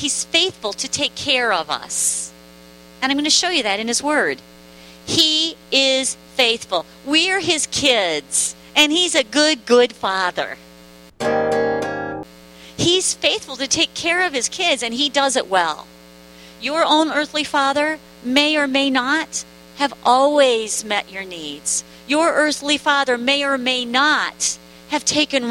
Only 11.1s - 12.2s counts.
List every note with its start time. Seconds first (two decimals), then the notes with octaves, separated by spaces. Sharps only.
11.20 G#2 D#3 G3 A#3 C#4
11.52 A#3 C#4
11.82 A#3 C#4